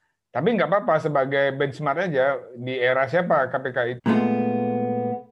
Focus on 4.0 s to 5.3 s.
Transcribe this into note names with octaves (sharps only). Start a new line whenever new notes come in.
A#2 G#3 A3 B3 F4